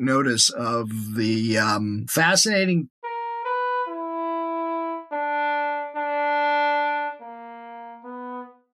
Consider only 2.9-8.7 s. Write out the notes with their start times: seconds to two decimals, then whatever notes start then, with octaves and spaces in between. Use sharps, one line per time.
3.04 A#4
3.45 B4
3.88 E4
5.12 D4
5.96 D4
7.21 A#3
8.04 B3